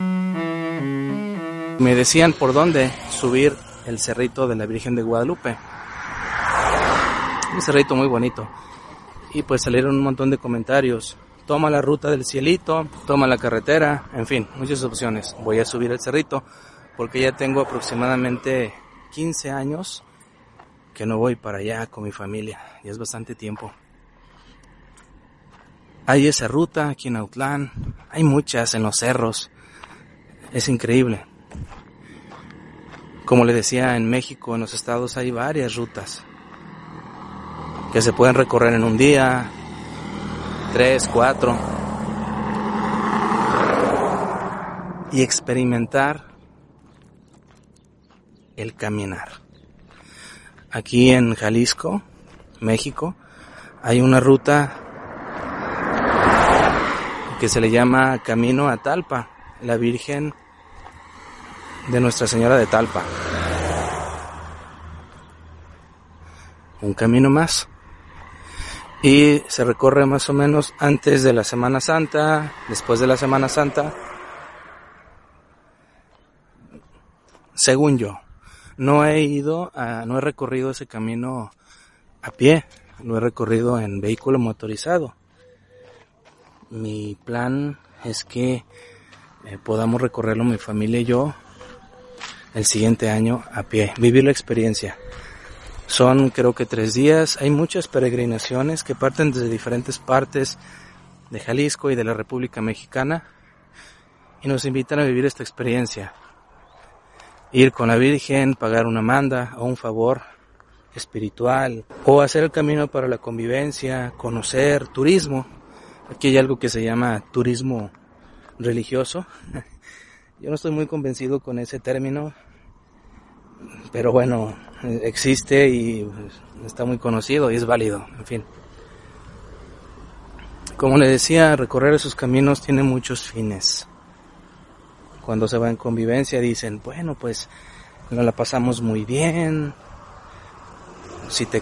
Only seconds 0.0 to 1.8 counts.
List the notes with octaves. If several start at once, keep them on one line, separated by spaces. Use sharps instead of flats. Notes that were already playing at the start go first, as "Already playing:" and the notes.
Already playing: F#3
E3
C#3
G#3
E3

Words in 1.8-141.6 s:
me decían por dónde subir el cerrito de la Virgen de Guadalupe. Un cerrito muy bonito. Y pues salieron un montón de comentarios. Toma la ruta del cielito, toma la carretera, en fin, muchas opciones. Voy a subir el cerrito porque ya tengo aproximadamente 15 años que no voy para allá con mi familia y es bastante tiempo. Hay esa ruta aquí en Autlán, hay muchas en los cerros, es increíble. Como le decía, en México, en los estados hay varias rutas que se pueden recorrer en un día, tres, cuatro, y experimentar el caminar. Aquí en Jalisco, México, hay una ruta que se le llama Camino a Talpa, la Virgen de Nuestra Señora de Talpa. Un camino más. Y se recorre más o menos antes de la Semana Santa, después de la Semana Santa. Según yo, no he ido, a, no he recorrido ese camino a pie, lo he recorrido en vehículo motorizado. Mi plan es que eh, podamos recorrerlo mi familia y yo el siguiente año a pie, vivir la experiencia. Son creo que tres días. Hay muchas peregrinaciones que parten desde diferentes partes de Jalisco y de la República Mexicana y nos invitan a vivir esta experiencia. Ir con la Virgen, pagar una manda o un favor espiritual o hacer el camino para la convivencia, conocer, turismo. Aquí hay algo que se llama turismo religioso. Yo no estoy muy convencido con ese término, pero bueno, existe y está muy conocido y es válido, en fin. Como le decía, recorrer esos caminos tiene muchos fines. Cuando se va en convivencia dicen, bueno, pues nos la pasamos muy bien, si te